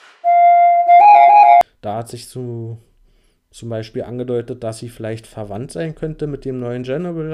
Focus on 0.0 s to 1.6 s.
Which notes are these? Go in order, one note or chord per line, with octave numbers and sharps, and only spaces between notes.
F5
F5
G#5
F5
G#5
F5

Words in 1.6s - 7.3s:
da hat sich so zum Beispiel angedeutet, dass sie vielleicht verwandt sein könnte mit dem neuen General.